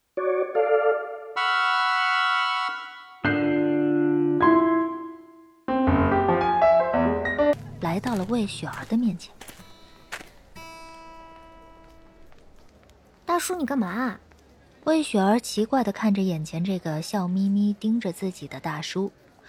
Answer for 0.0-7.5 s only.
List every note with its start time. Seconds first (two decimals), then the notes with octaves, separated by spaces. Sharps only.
0.17 F#4 C#5 D5
0.55 A4 D5 F5
1.36 F#5 B5 C#6 E6 F6
3.25 D3 D4 F4 G6 C7
4.41 E4 C6 G#6
5.68 C4
5.87 F#1
6.11 G4
6.28 F3
6.41 G#5
6.62 E5
6.80 C5
6.93 E2
7.05 G#3
7.25 A#6
7.38 D4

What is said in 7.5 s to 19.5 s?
来到了魏雪儿的面前。大叔，你干嘛？魏雪儿奇怪的看着眼前这个笑眯眯盯着自己的大叔，